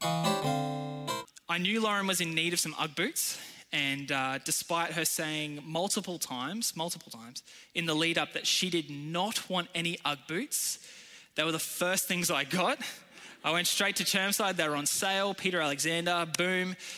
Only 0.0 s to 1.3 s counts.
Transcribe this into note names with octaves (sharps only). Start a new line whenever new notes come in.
E3 D#5 F5 F#5 C#6
D4 E4 G4 C5 C#5 E5
D3 C4 F5
E4 A#4 C5 C6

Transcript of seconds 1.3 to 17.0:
I knew Lauren was in need of some UGG boots, and uh, despite her saying multiple times, multiple times in the lead up that she did not want any UGG boots, they were the first things I got. I went straight to Chermside. They were on sale. Peter Alexander, boom,